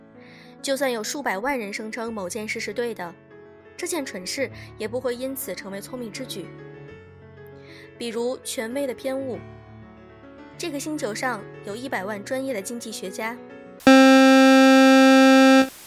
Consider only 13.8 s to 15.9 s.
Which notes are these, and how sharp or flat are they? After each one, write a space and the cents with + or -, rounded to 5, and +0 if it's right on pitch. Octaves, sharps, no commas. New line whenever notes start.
C4 +25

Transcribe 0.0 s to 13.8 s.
就算有数百万人声称某件事是对的，这件蠢事也不会因此成为聪明之举。比如权威的偏误。这个星球上有一百万专业的经济学家，